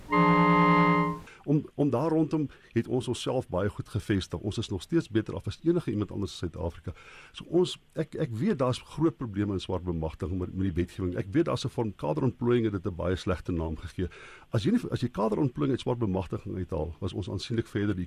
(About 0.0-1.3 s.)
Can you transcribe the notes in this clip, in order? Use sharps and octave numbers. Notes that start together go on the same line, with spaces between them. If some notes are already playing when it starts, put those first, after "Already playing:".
E3 F3 D4 G#4 A#5 C6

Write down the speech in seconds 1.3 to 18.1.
om om daar rondom het ons onsself baie goed gevestig. Ons is nog steeds beter af as enige iemand anders in Suid-Afrika. So ons ek ek weet daar's groot probleme in swart bemagtiging met, met die wetgewing. Ek weet daar's 'n vorm kaderontplooiing en dit is baie slegte naam gegee. As jy nie as jy kaderontplooiing uit swart bemagtiging uithaal, was ons aansienlik verder die